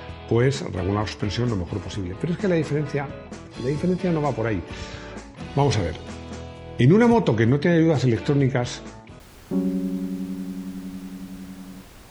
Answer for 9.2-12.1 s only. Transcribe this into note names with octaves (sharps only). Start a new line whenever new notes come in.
F#3 G3 C#4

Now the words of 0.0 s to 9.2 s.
pues regula la suspensión lo mejor posible. Pero es que la diferencia, la diferencia no va por ahí. Vamos a ver. En una moto que no tiene ayudas electrónicas,